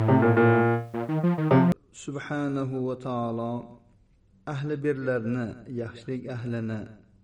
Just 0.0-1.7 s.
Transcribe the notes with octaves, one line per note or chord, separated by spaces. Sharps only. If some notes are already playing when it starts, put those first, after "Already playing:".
Already playing: A2
C3
A#2
A#2
A#2
D#3
F3
D#3
C3 F3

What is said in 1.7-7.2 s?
subhanahu va taolo ahli birlarni yaxshilik ahlini